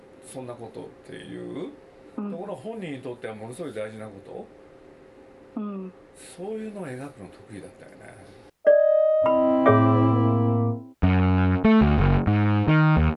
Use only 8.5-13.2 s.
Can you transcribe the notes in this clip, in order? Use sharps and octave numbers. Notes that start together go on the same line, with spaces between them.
D5 D#5
C4 E4 B5
A2 G#4 C#5 E5 D6
A#3
F#2
A3
D2
F#1
G#2
D#3
D#2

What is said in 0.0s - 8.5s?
そんなことっていう、ところが本人にとってはものすごい大事なこと、うん。そういうのを描くの得意だったよね、